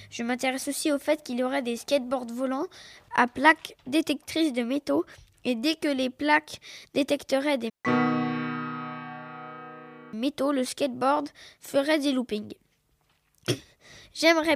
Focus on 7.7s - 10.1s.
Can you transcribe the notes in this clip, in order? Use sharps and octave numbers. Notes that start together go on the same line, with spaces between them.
B2 D#3 B3 C#6 B6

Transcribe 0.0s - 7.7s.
Je m'intéresse aussi au fait qu'il y aurait des skateboards volants à plaques détectrices de métaux et dès que les plaques détecteraient des